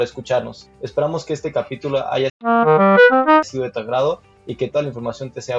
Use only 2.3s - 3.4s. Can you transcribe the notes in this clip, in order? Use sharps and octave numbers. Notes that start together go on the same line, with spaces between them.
A#3
D#3
G3
B4
C4
D#4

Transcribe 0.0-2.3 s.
escucharnos. Esperamos que este capítulo haya